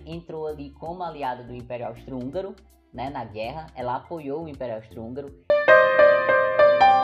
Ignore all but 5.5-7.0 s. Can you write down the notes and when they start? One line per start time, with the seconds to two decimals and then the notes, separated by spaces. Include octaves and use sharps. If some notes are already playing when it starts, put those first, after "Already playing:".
Already playing: D5
5.68 C5 D#5
5.99 D5
6.29 C5
6.59 D5
6.81 G5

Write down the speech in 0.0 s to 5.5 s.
entrou ali como aliada do Império Austro-Húngaro, né, na guerra, ela apoiou o Império Austro-Húngaro,